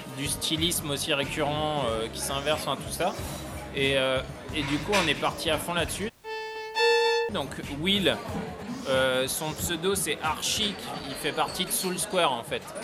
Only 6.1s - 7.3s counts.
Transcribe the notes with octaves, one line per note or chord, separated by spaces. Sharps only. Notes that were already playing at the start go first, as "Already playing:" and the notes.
A4
A#4 A5